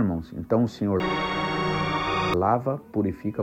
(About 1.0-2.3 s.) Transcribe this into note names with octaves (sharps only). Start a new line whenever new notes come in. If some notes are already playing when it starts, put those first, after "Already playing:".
Already playing: G2 D#3 F#3 A#5 C#6
C#6
D6
D#6